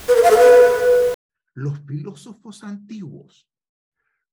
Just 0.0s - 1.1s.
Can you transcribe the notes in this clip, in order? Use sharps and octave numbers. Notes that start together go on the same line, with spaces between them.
B4
A#4
F5
A4
B4